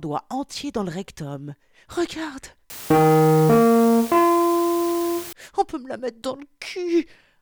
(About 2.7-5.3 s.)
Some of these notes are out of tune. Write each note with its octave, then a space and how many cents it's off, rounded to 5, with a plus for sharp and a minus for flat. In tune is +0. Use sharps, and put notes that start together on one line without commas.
D#3 +15
A#3 -20
F4 -35